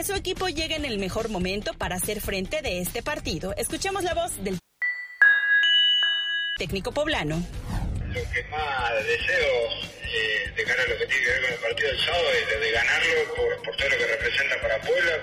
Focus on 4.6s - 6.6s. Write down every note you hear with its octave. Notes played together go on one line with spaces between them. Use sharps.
B6
G#6
F#7
G#6